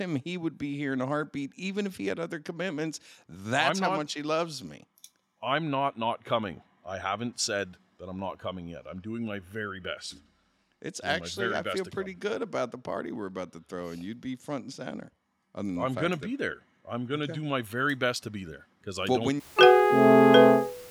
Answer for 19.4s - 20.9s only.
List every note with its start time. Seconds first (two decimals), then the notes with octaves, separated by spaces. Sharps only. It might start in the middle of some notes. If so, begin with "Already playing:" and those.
19.59 F#4 G#4 B4 F#5
19.93 C3 A3
20.34 B4